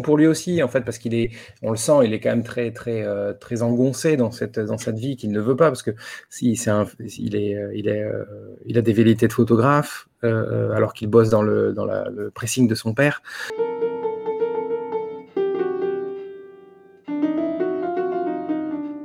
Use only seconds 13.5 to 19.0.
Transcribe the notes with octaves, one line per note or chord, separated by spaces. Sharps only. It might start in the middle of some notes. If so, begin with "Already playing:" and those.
Already playing: A4
A#4
A#4
A4
A4
A#4
A4
A#4
A4
G4
G4
F#4
G4
D4
D#4
E4
F#4
F4
F#4
F4
D#4
D#4
D4